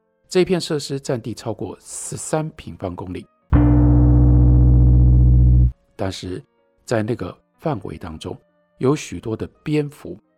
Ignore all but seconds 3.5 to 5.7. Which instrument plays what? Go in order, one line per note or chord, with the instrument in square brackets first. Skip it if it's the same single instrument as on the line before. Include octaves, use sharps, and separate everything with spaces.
[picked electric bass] B1 D4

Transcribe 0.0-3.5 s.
这片设施占地超过十三平方公里，